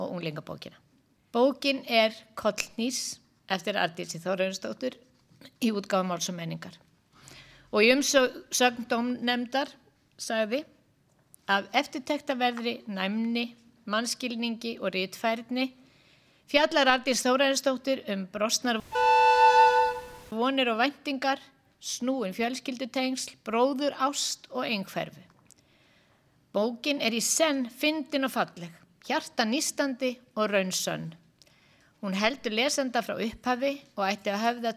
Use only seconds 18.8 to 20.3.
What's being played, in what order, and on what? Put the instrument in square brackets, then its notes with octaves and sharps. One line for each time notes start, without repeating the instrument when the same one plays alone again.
[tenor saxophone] B4 [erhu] A5